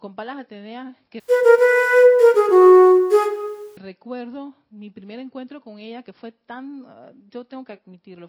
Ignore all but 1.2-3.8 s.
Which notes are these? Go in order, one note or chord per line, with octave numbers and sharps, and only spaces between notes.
B4
A#4
B4
A#4
G#4
F#4
G#4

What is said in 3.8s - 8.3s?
recuerdo, mi primer encuentro con ella, que fue tan, ah, yo tengo que admitirlo,